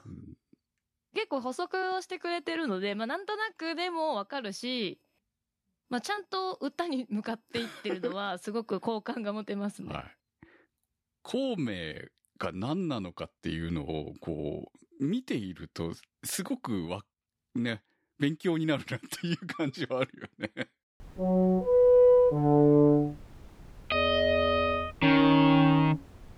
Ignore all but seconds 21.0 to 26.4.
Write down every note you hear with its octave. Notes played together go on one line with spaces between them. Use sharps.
F#3
B4
D3
E2 D#5
D#3 C#4